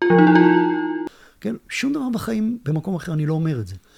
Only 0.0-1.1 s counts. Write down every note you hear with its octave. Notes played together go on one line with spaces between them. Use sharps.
F4
F3
D#4
E4
F4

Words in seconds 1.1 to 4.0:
כן? שום דבר בחיים, במקום אחר אני לא אומר את זה.